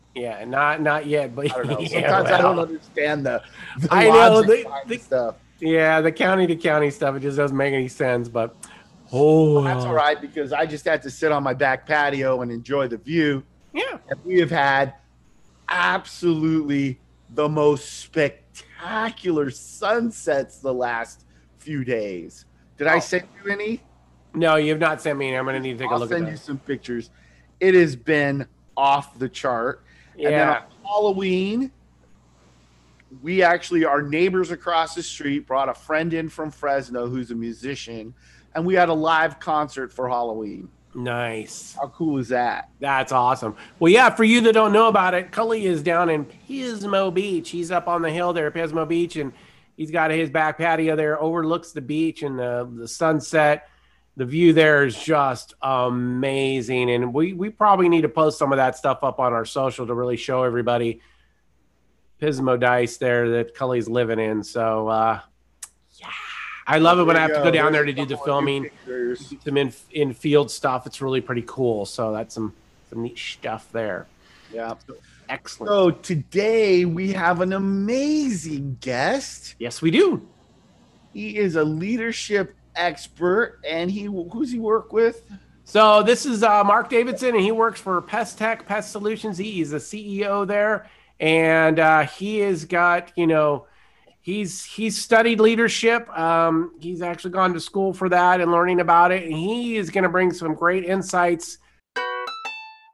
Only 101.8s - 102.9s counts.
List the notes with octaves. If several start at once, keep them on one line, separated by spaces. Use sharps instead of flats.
F#4 B4 G6
E6
A5